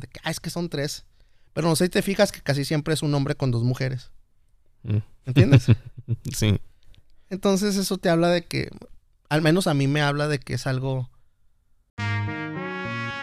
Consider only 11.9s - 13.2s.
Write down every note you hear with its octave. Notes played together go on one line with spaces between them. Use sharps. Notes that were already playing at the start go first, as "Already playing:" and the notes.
G#2 A#3
D#3 A#3
F#3 C#4
A#2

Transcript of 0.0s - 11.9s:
de que, ah, es que son tres. Pero no sé si te fijas que casi siempre es un hombre con dos mujeres. Mm. ¿Entiendes? Sí. Entonces eso te habla de que, al menos a mí me habla de que es algo,